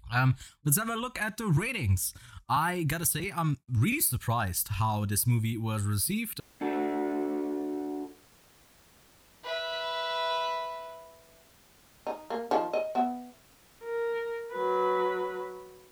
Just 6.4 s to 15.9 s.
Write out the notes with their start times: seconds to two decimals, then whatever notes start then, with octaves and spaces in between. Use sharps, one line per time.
6.61 D4 F#4 A4
9.44 B4 E5
12.07 D#4
12.30 A#3
12.51 D#3 F3
12.73 D#5
12.95 B3 E5
13.84 A#4
14.51 F#3 B4